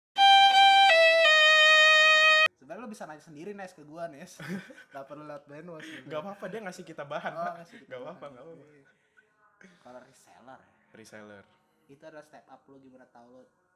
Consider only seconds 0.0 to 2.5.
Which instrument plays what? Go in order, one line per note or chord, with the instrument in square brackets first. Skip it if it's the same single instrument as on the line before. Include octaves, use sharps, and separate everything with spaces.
[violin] G5
G5
E5
D#5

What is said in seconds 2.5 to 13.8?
Sebenarnya lo bisa nanya sendiri Nes ke gua Nes. Gak perlu lewat brainwash. gitu. Gak apa-apa dia ngasih kita bahan. Oh, ngasih kita Gak apa-apa gak apa-apa. Oke. Kalau reseller ya, Reseller. itu adalah step up lo gimana tahu lo